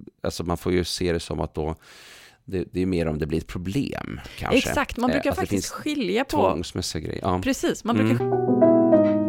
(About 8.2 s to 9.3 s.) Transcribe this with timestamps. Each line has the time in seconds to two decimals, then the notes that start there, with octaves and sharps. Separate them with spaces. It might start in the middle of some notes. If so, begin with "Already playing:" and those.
Already playing: B2 G4 G5
8.32 F#4 F#5
8.47 G#3 B3
8.61 E4 E5
8.92 G#2 D#4 D#5